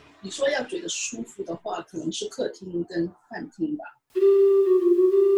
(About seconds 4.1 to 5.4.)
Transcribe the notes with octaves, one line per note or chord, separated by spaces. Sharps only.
F#4
G4
F#4
F4
F#4
G4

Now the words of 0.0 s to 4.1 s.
你说要觉得舒服的话，可能是客厅跟饭厅吧。